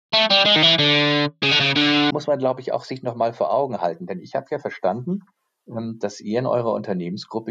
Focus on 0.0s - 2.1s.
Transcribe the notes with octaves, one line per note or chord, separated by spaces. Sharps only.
A3
G3
G#3
D#3
E3
D3
C#3
D3
C#3
D3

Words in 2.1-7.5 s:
muss man, glaube ich, auch sich nochmal vor Augen halten. Denn ich habe ja verstanden, dass ihr in eurer Unternehmensgruppe